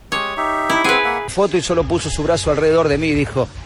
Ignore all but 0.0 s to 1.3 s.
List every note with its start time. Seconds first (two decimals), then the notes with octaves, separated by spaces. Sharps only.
0.12 G#3 G4 C#5 D#6
0.37 D#4 G4 E5
0.69 E4
0.84 C4 G#4 B4 F#5
1.05 A#3 E5 F#5